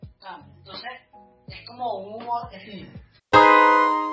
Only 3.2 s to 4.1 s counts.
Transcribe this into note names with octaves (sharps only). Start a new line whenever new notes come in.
D#4 G#4 B4 C5 A#5 C6 D#6